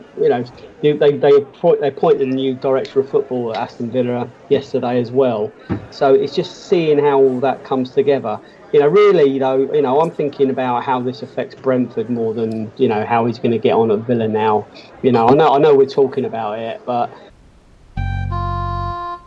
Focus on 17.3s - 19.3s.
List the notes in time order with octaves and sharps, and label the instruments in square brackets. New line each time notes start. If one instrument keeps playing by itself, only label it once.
[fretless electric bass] F#1 [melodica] G5
[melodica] F4